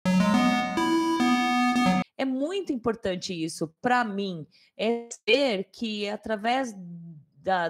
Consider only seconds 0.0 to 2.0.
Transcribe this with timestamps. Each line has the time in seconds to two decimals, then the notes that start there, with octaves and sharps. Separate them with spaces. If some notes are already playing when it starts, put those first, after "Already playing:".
0.05 F#3
0.20 G#3
0.34 B3
0.77 E4
1.20 B3
1.76 B3
1.86 F#3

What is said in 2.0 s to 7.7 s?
É muito importante isso para mim, é ver que através da,